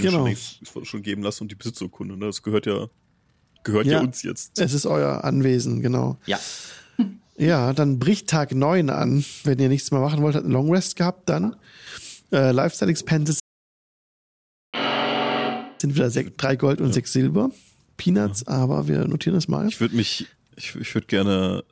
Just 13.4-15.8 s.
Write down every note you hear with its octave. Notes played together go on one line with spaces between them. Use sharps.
A#2 C#3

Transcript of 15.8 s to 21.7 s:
sind wieder sech- drei Gold und sechs Silber. Peanuts, aber wir notieren das mal. Ich würde mich, ich, ich würde gerne,